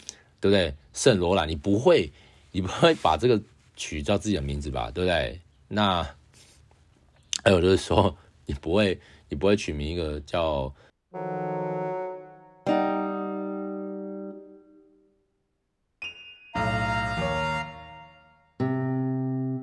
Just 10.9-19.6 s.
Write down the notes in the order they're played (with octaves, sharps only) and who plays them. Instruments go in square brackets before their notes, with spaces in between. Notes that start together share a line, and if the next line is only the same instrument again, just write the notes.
[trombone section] D#3 F3 A4 [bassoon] F#3
[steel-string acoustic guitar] G3 D#4 F#5
[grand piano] D#7 F7
[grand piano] B1 A2 [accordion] F5 A#5
[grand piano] D#2 C#5
[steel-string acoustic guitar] C3